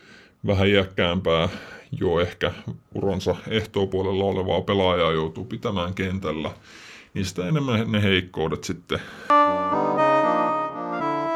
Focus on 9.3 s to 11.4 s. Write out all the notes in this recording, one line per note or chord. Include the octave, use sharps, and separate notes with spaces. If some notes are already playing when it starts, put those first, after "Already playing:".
Already playing: D4 D5
F#2
D3 G3 B3 D#4
C#3 D#4 D#5
F3 A#3 D4
C#3
F3 A#3 D4
F5
D3 E4 E5